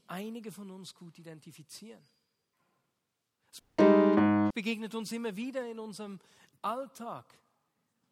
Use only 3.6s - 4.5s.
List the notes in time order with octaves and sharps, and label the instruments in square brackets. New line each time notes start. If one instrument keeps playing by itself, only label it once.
[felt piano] G3 G#3 D#4
G#2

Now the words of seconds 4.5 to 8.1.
begegnet uns immer wieder in unserem Alltag.